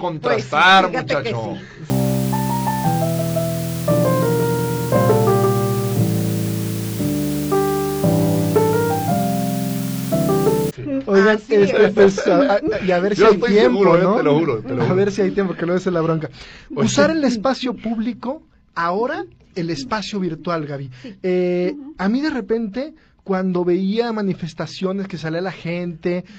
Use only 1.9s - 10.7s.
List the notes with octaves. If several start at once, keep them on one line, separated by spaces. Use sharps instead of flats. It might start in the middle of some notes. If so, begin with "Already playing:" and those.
Already playing: C2 C3 G3
A5
A#5
A5
E1 E2 E3 G5
E5
E5
E5
E1 E2 D3 F3 D5
C5
A#4
A#4
C2 A#2 G3 C5
A4
G4
G4
A1 A2 E3 G3
D2 D3 G3
G4
A1 G2 E3 G3
A4
A#4
G5
F1 F2 C3 G3 F5
D2 C3 E3 G3 E5
G4
A4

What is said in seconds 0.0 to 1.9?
pues contrastar, muchacho.